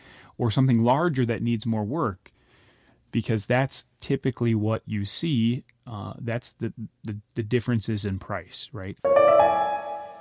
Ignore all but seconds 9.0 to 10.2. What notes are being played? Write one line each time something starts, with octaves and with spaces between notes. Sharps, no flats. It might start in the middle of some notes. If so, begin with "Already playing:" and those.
C#5
D5
E5
G#5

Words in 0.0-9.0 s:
or something larger that needs more work because that's typically what you see uh, that's the, the, the differences in price, right?